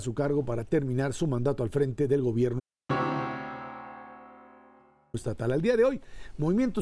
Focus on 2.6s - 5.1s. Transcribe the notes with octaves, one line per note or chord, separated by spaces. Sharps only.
D2 C3 E4 G4 C#5 C#6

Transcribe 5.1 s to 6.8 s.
estatal. Al día de hoy, Movimiento